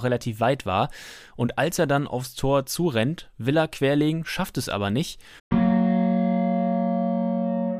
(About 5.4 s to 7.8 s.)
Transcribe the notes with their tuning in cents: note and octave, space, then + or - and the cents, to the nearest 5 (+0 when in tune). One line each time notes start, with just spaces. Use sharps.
F#3 +0 A#3 -20